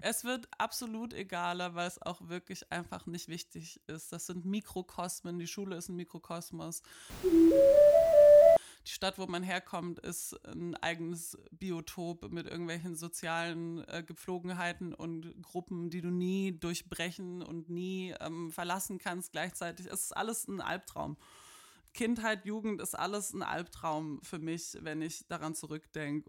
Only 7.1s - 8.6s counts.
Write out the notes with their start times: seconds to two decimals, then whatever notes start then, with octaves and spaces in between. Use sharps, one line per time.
7.24 F#4
7.31 E4
7.51 C#5
7.72 D5
7.92 E5
8.13 D5
8.41 E5